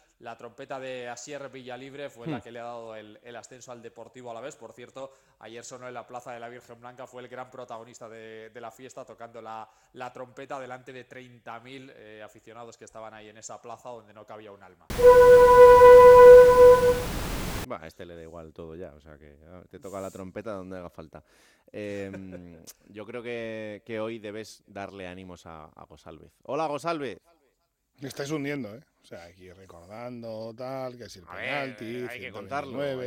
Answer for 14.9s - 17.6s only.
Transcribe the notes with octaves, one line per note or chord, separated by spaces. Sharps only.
B4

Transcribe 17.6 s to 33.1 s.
Va, a este le da igual todo ya, o sea que ah, te toca la trompeta donde haga falta. Eh, yo creo que, que hoy debes darle ánimos a, a Gosalvez. Hola, Gosalvez. Me estáis hundiendo, ¿eh? O sea, aquí recordando tal, que si el penalti, hay que contarlo, 129.